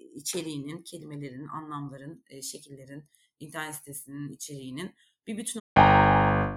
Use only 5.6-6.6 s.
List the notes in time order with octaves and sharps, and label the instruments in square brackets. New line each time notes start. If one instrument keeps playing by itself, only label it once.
[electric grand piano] G1 [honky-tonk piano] G5 G#5 A#5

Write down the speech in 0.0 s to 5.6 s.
içeriğinin, kelimelerin, anlamların, e, şekillerin, internet sitesinin içeriğinin bir bütün